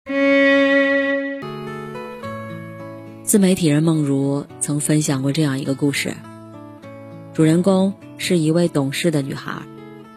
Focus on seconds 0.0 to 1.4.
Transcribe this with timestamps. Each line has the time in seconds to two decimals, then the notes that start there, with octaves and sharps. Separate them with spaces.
0.11 C#4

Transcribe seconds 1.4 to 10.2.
自媒体人梦如曾分享过这样一个故事：主人公是一位懂事的女孩。